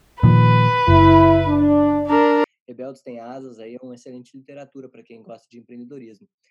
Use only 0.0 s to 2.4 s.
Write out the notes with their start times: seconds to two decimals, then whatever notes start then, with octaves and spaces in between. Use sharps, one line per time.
0.23 A#2 D#3 F3 B4
0.88 F#1 E4
1.48 D4
2.07 D4 A#4